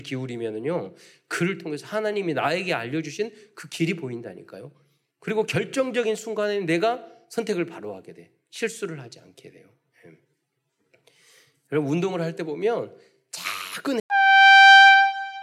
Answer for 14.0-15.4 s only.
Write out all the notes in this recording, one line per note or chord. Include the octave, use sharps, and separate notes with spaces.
G5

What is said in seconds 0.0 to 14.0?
기울이면은요, 그를 통해서 하나님이 나에게 알려주신 그 길이 보인다니까요. 그리고 결정적인 순간에 내가 선택을 바로 하게 돼. 실수를 하지 않게 돼요. 예. 여러분, 운동을 할때 보면 작은